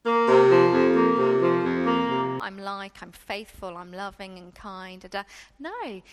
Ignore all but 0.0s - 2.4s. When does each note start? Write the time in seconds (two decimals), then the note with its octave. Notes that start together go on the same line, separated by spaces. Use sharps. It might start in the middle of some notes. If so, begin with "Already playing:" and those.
0.05 A#3
0.27 C3
0.49 F3
0.72 F2
0.95 A#3
1.18 C3
1.41 F3
1.62 F2
1.85 A#3
2.08 C3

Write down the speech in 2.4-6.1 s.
I'm like, I'm faithful, I'm loving and kind. No,